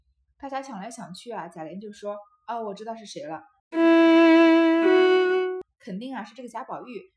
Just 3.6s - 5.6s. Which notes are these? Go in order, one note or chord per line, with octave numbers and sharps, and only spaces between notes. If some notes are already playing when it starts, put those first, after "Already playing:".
E4
F#4